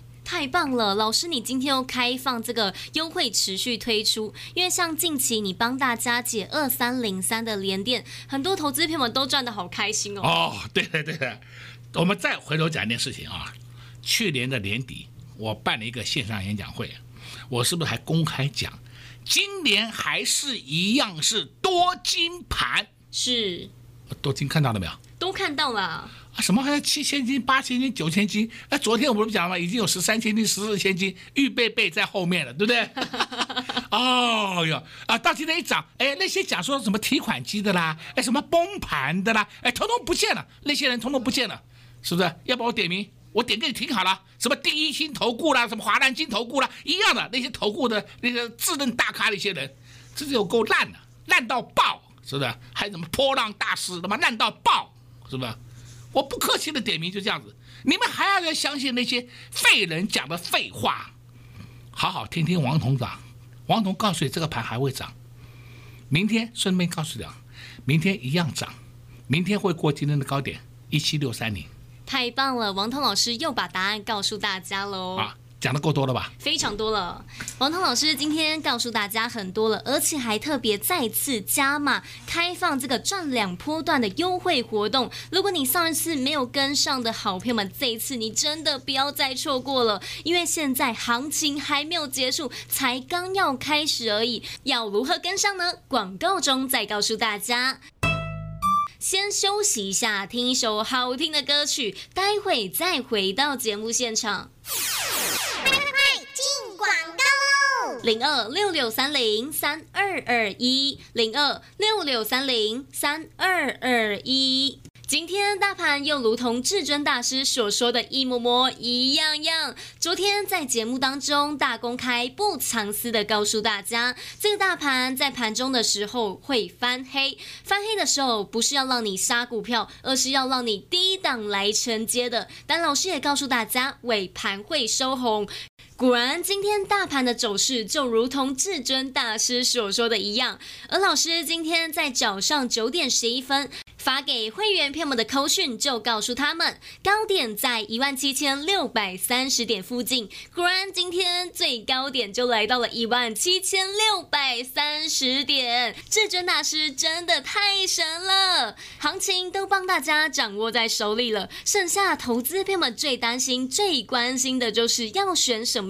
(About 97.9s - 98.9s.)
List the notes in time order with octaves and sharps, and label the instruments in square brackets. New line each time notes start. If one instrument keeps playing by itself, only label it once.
[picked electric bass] G#1 [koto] E5
[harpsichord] D6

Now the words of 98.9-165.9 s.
先休息一下，听一首好听的歌曲，待会再回到节目现场。广告喽，零二六六三零三二二一，零二六六三零三二二一。今天大盘又如同至尊大师所说的一模模一样样。昨天在节目当中大公开不藏私的告诉大家，这个大盘在盘中的时候会翻黑，翻黑的时候不是要让你杀股票，而是要让你低档来承接的。但老师也告诉大家，尾盘会收红。果然，今天大盘的走势就如同至尊大师所说的一样。而老师今天在早上九点十一分发给会员朋友们的扣讯，就告诉他们高点在一万七千六百三十点附近。果然，今天最高点就来到了一万七千六百三十点。至尊大师真的太神了，行情都帮大家掌握在手里了。剩下投资朋友们最担心、最关心的就是要选什么。